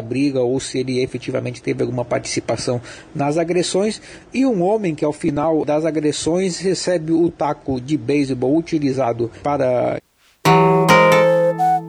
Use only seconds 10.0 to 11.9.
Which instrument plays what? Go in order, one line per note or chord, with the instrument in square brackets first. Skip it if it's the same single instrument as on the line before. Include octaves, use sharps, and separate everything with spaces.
[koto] E3 F#3 [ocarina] G4
[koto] G#3 A#4 [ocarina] C5
[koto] A4
[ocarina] F#5